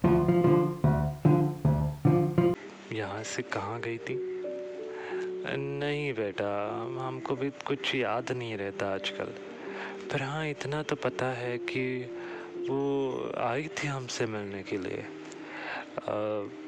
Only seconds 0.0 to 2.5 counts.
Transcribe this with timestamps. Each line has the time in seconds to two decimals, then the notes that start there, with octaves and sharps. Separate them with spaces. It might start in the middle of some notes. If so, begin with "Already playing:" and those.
0.04 D2 F3
0.28 F3
0.44 D3 F3
0.84 D2
1.25 D3 F3
1.65 D2
2.05 D3 F3
2.38 F3